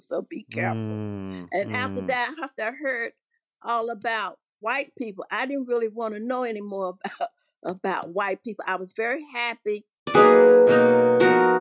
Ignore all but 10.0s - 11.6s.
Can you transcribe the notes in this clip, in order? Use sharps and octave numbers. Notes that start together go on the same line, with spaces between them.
D5
F#3 A#3 D#4 G#4 B4
B2 F#3 A#3 D#4
F3 B3 D#4 F#4 A#4